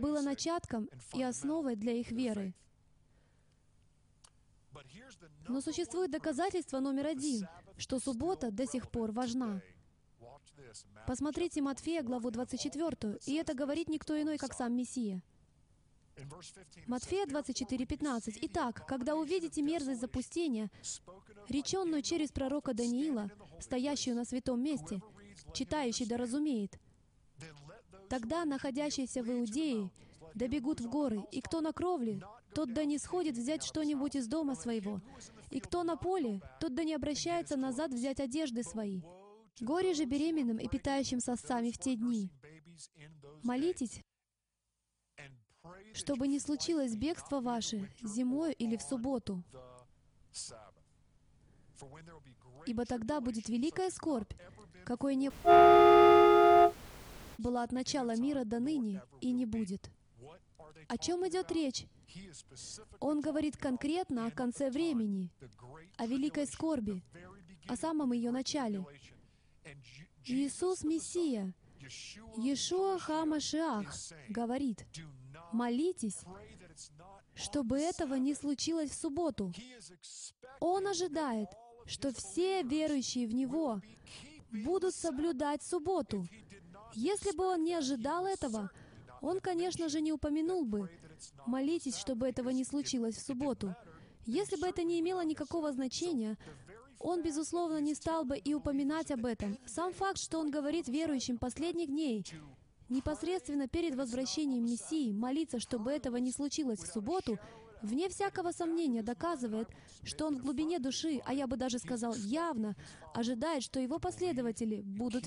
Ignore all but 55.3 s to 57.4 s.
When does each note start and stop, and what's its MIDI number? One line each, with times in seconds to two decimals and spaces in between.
55.47 56.64 65
55.47 56.64 68
55.47 56.64 77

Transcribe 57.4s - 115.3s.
было от начала мира до ныне и не будет. О чем идет речь? Он говорит конкретно о конце времени, о великой скорби, о самом ее начале. Иисус Мессия, Иешуа Хамашиах, говорит, молитесь, чтобы этого не случилось в субботу. Он ожидает, что все верующие в Него будут соблюдать субботу. Если бы он не ожидал этого, он, конечно же, не упомянул бы «молитесь, чтобы этого не случилось в субботу». Если бы это не имело никакого значения, он, безусловно, не стал бы и упоминать об этом. Сам факт, что он говорит верующим последних дней, непосредственно перед возвращением Мессии, молиться, чтобы этого не случилось в субботу, вне всякого сомнения доказывает, что он в глубине души, а я бы даже сказал явно, ожидает, что его последователи будут